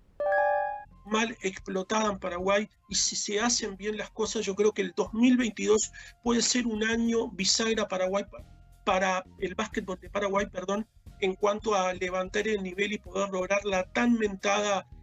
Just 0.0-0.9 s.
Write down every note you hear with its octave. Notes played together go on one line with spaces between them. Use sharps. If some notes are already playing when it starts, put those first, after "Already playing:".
D5
G5
G#6
G#5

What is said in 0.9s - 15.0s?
mal explotada en Paraguay y si se hacen bien las cosas, yo creo que el 2022 puede ser un año bisagra Paraguay para el básquetbol de Paraguay, perdón, en cuanto a levantar el nivel y poder lograr la tan mentada